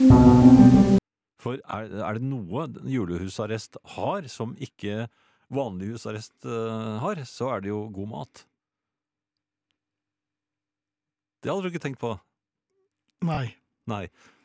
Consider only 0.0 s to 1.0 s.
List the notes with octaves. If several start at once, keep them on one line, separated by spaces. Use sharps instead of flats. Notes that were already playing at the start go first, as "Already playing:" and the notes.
Already playing: C4
B2
B2
C4
G3
G3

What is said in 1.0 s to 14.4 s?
For er, er det noe julehusarrest har som ikke vanlig husarrest eh, har, så er det jo god mat. Det hadde du ikke tenkt på. Nei. Nei.